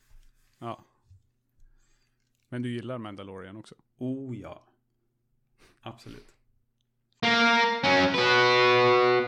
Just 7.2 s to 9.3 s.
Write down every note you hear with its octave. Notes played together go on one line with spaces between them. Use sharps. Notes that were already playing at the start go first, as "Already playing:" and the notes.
A#3 A#4
F#3 C#4
F#4 B4